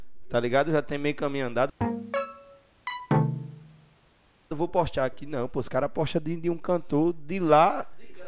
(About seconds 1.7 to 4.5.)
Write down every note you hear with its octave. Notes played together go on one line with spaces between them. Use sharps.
G#2 A#3
C#5 E6
B5
C3 D#3 E3 A3